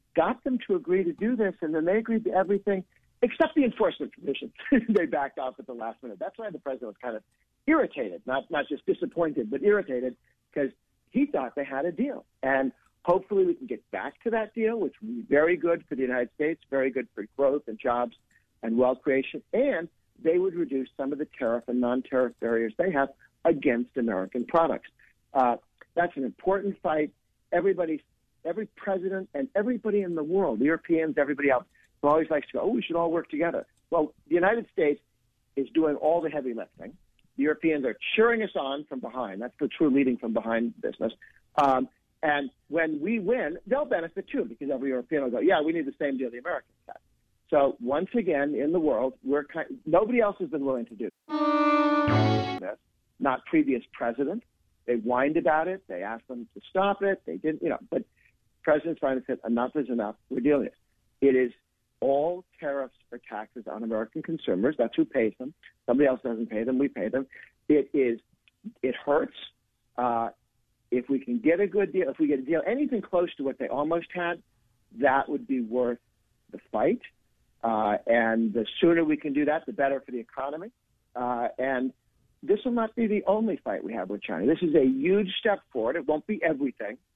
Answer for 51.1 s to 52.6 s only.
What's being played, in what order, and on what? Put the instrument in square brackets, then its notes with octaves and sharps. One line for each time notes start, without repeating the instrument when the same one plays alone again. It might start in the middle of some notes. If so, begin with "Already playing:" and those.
[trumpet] D4 [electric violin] D#4
[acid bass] A2 [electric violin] C#4 F#4